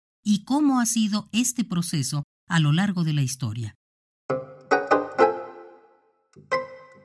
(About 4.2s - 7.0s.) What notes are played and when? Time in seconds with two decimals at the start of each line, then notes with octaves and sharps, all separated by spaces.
4.30 C3
4.71 C#4 G#4 B4 F#5 G5 A#5
4.91 D4 D#4 G4 G#4 B4 C5
5.19 C4 F4 A4 E5 G5 G#5
6.52 C5 B5 C6